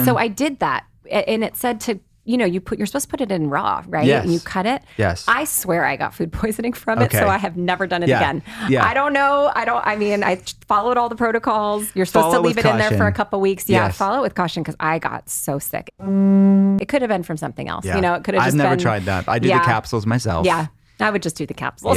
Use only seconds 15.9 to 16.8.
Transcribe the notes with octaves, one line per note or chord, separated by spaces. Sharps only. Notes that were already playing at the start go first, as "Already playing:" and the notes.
G3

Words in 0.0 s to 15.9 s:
Okay, so I did that, and it said to you know you put you're supposed to put it in raw, right? Yes. And you cut it. Yes. I swear I got food poisoning from it, so I have never done it Yeah. again. Yeah. I don't know. I don't. I mean, I followed all the protocols. You're supposed Follow to leave it in there for a couple weeks. Yeah, Yes. follow it with caution because I got so sick.